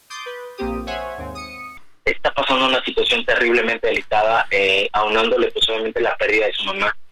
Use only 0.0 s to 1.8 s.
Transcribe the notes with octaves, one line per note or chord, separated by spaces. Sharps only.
C6 D6 D#6 G6 A6
B4
A#1 A#3 C4 G4 D#6
C5 C#5 E5 F#5 G#5
D#2 G#2 C4
D#6 C#7